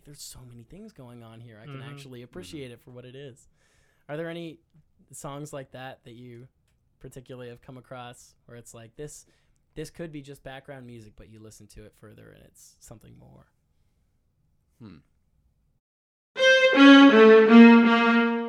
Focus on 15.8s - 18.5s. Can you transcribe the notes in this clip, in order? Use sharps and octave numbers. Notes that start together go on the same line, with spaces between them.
C5
C#4
A3
A#3
A#3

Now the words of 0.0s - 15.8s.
there's so many things going on here. I can Mhm. actually appreciate it for what it is. Are there any songs like that that you particularly I've come across where it's like this? This could be just background music, but you listen to it further, and it's something more. Hmm.